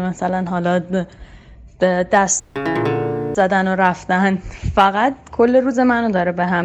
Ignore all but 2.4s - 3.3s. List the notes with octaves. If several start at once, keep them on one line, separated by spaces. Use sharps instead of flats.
C#3
E3
A#2
D3